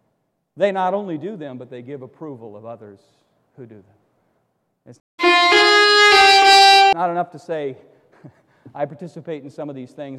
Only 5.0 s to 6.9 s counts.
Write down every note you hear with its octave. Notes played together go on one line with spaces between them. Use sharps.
F4
G#4
G4
G4